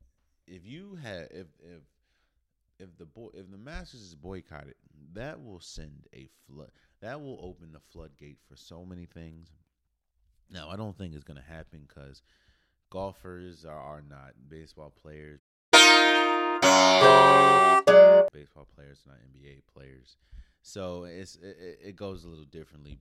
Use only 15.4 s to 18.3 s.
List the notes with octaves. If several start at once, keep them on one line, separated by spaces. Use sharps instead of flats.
D#4 F4 A#4
F#2 F#3 F5
C#3 G4 C5
F#3 G#3 D5